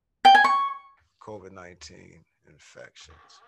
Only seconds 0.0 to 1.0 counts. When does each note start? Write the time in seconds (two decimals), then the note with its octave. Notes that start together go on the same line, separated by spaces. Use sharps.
0.25 G5
0.35 G#5
0.44 C#6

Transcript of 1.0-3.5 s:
COVID 19 infections.